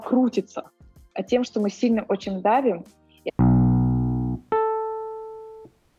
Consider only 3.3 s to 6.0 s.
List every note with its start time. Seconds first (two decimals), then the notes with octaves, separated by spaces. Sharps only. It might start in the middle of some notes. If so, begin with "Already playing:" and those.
3.39 B1
4.52 A4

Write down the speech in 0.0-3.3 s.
крутится, а тем, что мы сильно очень давим, и